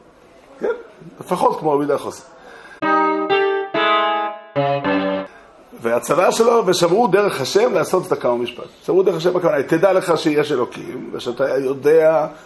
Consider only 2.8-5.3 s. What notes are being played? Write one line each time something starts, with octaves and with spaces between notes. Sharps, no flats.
G3 D#4
G4 A4
G#3 A3 E4
C#3
F#2